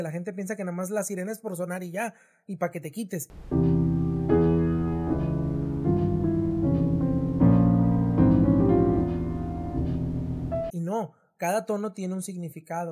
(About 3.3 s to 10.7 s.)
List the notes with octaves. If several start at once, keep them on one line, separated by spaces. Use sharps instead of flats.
E2 C3 E3 G4
E2 E3 G#4
C#2 C#3 E3
G#1 G2 E3 F4
E4
F1 E2 C3 E3 C#4
C4
A#1 A#2 F3 C#4
A#1 G#2 E3 C4
C#4
G4
F4
E2 E3
E1 E2 C3
E5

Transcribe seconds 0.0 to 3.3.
La gente piensa que nada más la sirena es por sonar y ya, y para que te quites.